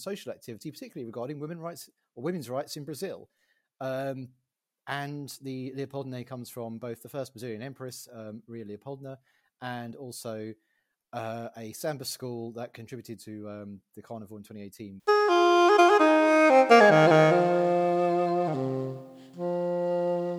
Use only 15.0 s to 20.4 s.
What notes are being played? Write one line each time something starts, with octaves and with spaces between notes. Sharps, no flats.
G#4
F4
G#4
F4
G#4
D#4
C4
A#3
G#3
D#3
F3
D#3
F3
D#3
C3
F3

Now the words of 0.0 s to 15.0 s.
social activity, particularly regarding women rights or women's rights in Brazil. Um, and the Leopoldinae comes from both the first Brazilian empress, um, Maria Leopoldina, and also uh, a samba school that contributed to um, the carnival in 2018